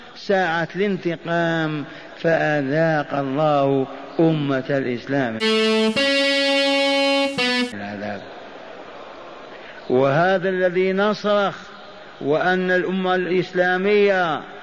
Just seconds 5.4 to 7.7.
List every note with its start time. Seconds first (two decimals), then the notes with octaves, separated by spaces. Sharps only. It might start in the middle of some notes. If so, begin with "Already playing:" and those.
Already playing: A3
5.97 C#4
7.38 B3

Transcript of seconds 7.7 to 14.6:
العذاب. وهذا الذي نصرخ وأن الأمة الإسلامية